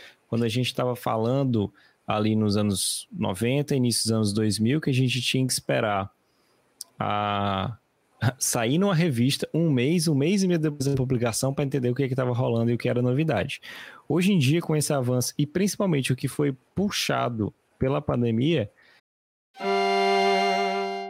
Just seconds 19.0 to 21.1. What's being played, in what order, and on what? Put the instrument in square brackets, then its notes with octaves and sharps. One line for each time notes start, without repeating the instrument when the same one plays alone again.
[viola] G3 [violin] F5 G5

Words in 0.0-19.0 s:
quando a gente estava falando ali nos anos 90, início dos anos 2000, que a gente tinha que esperar a sair numa revista um mês, um mês e meio depois da publicação para entender o que estava rolando e o que era novidade. Hoje em dia, com esse avanço e principalmente o que foi puxado pela pandemia,